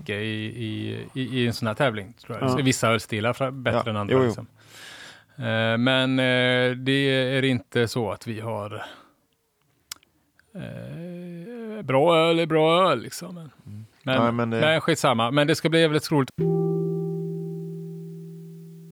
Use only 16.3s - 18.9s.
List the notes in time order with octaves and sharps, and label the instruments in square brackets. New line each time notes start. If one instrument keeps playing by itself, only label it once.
[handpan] E3 F4 G4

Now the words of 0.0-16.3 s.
mycket i, i, i, i en sån här tävling. Tror jag. Ja. Vissa ölstilar bättre än andra. jo, jo. Liksom. Eh, Men eh, det är inte så att vi har eh, bra öl är bra öl. Liksom. Men, men, Ja, men men, det- skitsamma. Men det ska bli väldigt roligt.